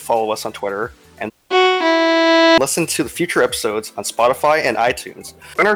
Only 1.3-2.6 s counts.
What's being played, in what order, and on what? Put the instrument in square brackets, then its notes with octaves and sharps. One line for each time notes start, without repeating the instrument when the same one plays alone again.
[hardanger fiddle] F#4
E4